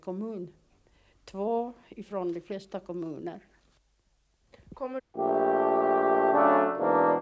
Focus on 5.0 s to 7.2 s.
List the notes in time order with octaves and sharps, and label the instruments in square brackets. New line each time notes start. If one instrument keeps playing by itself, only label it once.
[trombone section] A#1 A3 G4
C#3 F#3 A3 D4
E2 G#2 B2 A#3 D4